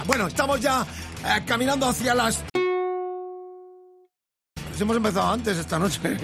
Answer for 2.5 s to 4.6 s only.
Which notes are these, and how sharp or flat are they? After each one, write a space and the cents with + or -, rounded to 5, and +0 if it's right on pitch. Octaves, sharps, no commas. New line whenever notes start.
F#4 -20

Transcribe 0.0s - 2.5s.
Bueno, estamos ya eh, caminando hacia las.